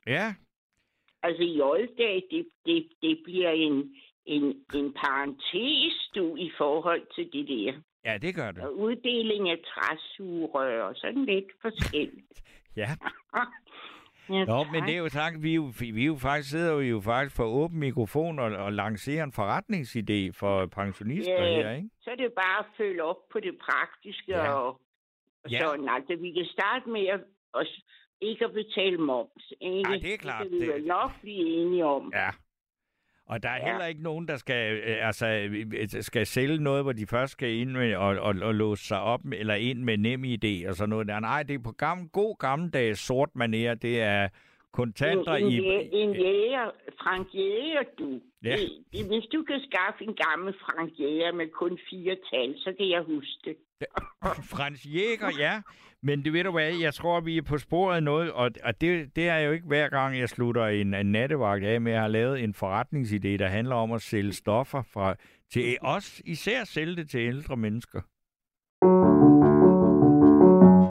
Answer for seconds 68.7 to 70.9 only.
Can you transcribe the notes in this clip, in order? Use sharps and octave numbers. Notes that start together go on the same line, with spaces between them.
F#3
D2
D3
D2
F#3
D2
D3
D2
F#3
F#2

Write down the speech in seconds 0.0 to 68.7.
ja. Altså i olddag, det, det, det bliver en, en, en parentes, du, i forhold til det der. Ja, det gør det. Og uddeling af træsugerør og sådan lidt forskelligt. Ja. Ja, Nå, tak. men det er jo sagt, vi er jo, vi er jo faktisk, sidder jo faktisk for åben mikrofon og, og lancerer en forretningsidé for pensionister Ja. her, ikke? Så er det bare at følge op på det praktiske Ja. og, og Ja. sådan. Altså, vi kan starte med at, at ikke at betale moms. Ikke? Ej, det er klart, Det kan vi det- nok blive enige om. Ja. Og der er Ja. heller ikke nogen, der skal, øh, altså, skal sælge noget, hvor de først skal ind med og, og, og låse sig op med, eller ind med nem idé og sådan noget der. Nej, det er på gammel, god gammeldags sort manér. Det er kontanter en, i... en, jæ- en jæger, Frank Jæger, du. Ja. Det, hvis du kan skaffe en gammel Frank Jæger med kun fire tal, så kan jeg huske det. Frans Jæger, ja. Men det ved du hvad, jeg tror, vi er på sporet noget, og, og det, det er jo ikke hver gang, jeg slutter en, en nattevagt af med, at jeg har lavet en forretningsidé, der handler om at sælge stoffer fra, til os, især sælge det til ældre mennesker.